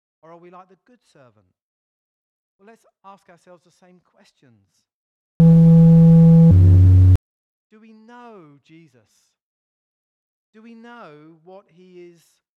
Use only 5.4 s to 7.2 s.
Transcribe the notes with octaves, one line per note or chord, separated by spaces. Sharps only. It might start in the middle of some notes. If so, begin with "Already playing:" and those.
Already playing: E3
F#2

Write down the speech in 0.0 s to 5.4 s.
or are we like the good servant? Well, let's ask ourselves the same questions.